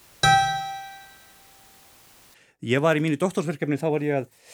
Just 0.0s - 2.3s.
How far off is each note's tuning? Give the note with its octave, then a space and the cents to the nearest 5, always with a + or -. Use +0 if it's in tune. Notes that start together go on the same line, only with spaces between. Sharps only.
E5 -25 G5 -5